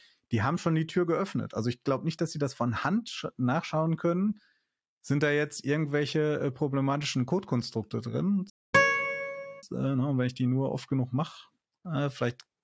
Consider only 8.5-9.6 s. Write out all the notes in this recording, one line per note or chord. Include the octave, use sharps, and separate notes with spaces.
C#5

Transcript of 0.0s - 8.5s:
die haben schon die Tür geöffnet. Also ich glaube nicht, dass sie das von Hand nachschauen können sind da jetzt irgendwelche äh, problematischen Codekonstrukte drin?